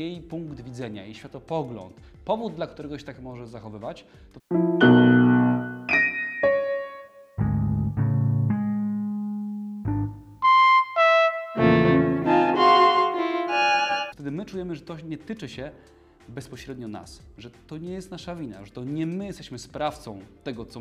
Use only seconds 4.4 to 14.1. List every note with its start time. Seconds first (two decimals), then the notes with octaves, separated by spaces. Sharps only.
4.51 F3 E4
4.81 B1 B2 F#4 A#4 F#6 G7
5.89 A#6 D7 D#7
6.43 C#5
7.38 G#1 D2 G#3
7.97 A2 C#3
8.50 G#3
9.85 G#1 D4
10.43 C6
10.97 E5
11.57 E2 A#2 C#3 F3 A3 A#3
11.93 C#4
12.24 C4 D#4 F4 G#5 A5
12.56 F#4 G#4 F5 C6
13.13 E4 F4
13.49 D5 G#5 F6 F#6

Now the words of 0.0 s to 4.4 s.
jej punkt widzenia, jej światopogląd, powód, dla którego się tak może zachowywać, to